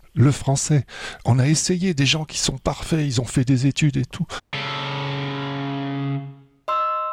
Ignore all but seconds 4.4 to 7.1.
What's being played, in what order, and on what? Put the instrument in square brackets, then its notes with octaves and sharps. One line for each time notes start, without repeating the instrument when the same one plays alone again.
[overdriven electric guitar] C#3 A4
[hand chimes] D#5 C6 E6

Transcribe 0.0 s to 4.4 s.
le français. On a essayé des gens qui sont parfaits, ils ont fait des études et tout,